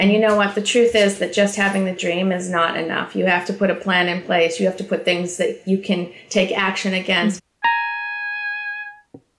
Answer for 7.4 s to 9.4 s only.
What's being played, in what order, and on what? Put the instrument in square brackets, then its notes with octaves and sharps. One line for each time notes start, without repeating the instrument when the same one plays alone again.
[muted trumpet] G#5 [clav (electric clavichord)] A#5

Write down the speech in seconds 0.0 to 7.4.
And you know what? The truth is that just having the dream is not enough. You have to put a plan in place. You have to put things that you can take action against.